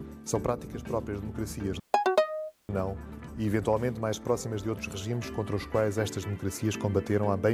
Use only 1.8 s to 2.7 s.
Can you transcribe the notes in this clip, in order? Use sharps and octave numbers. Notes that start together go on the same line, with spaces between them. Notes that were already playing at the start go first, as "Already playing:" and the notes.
G#5
F#4
D#5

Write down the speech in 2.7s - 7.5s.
Não. E eventualmente mais próximas de outros regimes contra os quais estas democracias combateram há bem